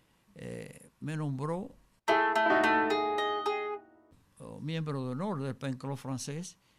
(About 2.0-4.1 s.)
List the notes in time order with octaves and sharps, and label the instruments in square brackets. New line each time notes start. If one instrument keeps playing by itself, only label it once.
[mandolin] A3 [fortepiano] E4 G#4
[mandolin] A3
[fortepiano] E4
D#4 F#4
[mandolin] A3
G#4
D#5
G#4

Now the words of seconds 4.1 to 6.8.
oh, miembro de honor del Pen Club francés